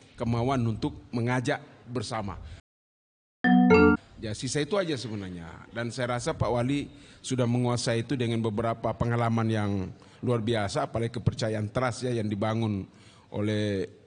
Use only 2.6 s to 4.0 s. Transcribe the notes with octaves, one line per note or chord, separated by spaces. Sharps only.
F#3 B3
F2 A#3 D4 A4 F6